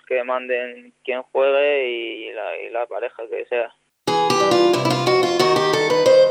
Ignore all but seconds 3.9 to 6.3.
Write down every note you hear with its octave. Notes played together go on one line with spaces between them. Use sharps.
E3 G#4
G4
G2
F4
C3 E4
E4
F4
F2 F#4
F4
D#3 F#4
G4
G2 A4
B4
D#3 C5